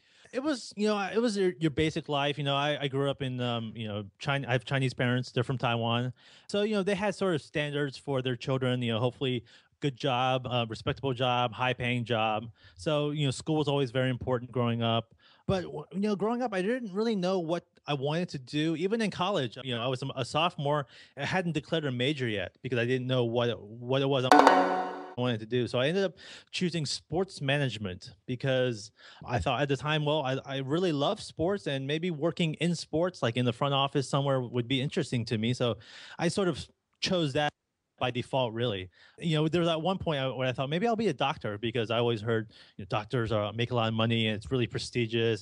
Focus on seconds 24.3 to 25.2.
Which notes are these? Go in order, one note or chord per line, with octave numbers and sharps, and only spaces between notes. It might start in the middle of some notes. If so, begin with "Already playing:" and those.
D3
C#3
F#3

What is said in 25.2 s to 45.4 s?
wanted to do. So I ended up choosing sports management because I thought at the time, well, I, I really love sports and maybe working in sports, like in the front office somewhere, would be interesting to me. So I sort of chose that by default, really. You know, there was at one point where I thought maybe I'll be a doctor because I always heard you know, doctors are make a lot of money and it's really prestigious.